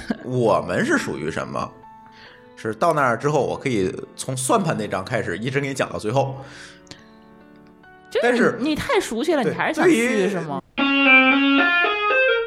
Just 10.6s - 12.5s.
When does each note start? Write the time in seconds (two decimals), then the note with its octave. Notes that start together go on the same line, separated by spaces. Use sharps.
10.79 C#4
11.05 C4
11.31 C#4
11.58 F4
11.84 G#4
12.10 C5
12.28 A#4